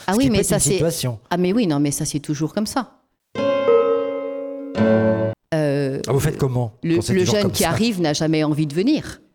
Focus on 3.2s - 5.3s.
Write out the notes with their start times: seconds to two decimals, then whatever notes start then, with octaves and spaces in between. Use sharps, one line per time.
3.35 C#4 C5
3.68 A#4
4.75 F#2 A2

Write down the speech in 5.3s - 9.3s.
Euh, ah, vous faites comment Le, jeune qui arrive n'a jamais envie de venir.